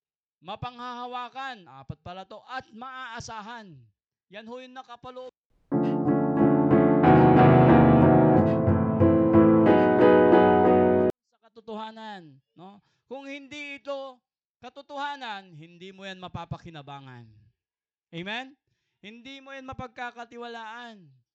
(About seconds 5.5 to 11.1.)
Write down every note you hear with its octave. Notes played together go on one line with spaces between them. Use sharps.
D3 F3 A3 C#4
D3 F3 A3 C#4
D3 F3 A3 C#4
D3 F3 A3 C#4
E2 C3 D#3 F#3 A#3
E2 C3 D#3 F#3 A#3
E2 C3 D#3 F#3 A#3
E2 C3 D#3 F#3 A#3
A2 E3 A3 C4 E4
A2 E3 A3 C4 E4
A2 E3 A3 C4 E4
A2 E3 A3 C4 E4
F#3 B3 D#4 G#4 B4
F#3 B3 D#4 G#4 B4
F#3 B3 D#4 G#4 B4
F#3 B3 D#4 G#4 B4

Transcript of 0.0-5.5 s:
mapanghahawakan, apat pala to, at maaasahan. Yan ho yung nakapaloob